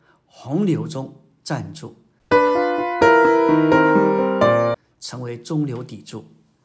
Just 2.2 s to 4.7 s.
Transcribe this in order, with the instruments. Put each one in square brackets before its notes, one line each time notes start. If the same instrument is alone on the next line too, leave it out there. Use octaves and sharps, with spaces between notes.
[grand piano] D4 [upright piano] B4
[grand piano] F4
F4
[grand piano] E4 [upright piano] A#4
[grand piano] E4
D#3
[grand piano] C4 [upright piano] A#4
[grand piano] G3
C4
[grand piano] A#2 [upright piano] D5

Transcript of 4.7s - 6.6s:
成为中流砥柱，